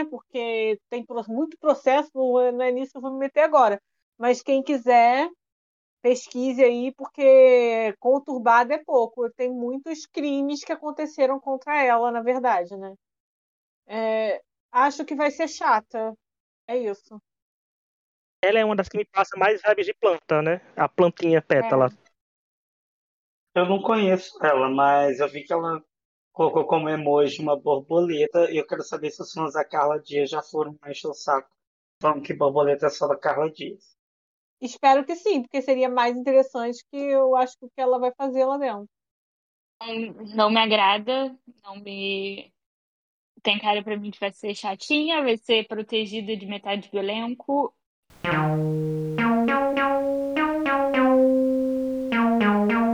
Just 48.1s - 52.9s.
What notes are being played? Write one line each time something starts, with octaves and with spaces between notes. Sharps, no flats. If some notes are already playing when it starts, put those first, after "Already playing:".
F3
D#3
A#3
C#4
C#4
D#4
C#4
C4
A#3
G#3
A#3